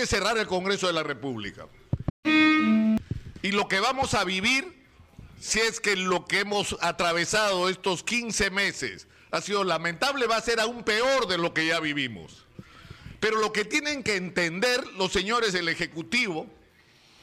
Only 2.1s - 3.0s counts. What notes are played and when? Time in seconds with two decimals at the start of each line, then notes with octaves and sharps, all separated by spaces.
2.25 D#4
2.63 A3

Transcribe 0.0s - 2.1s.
es cerrar el Congreso de la República.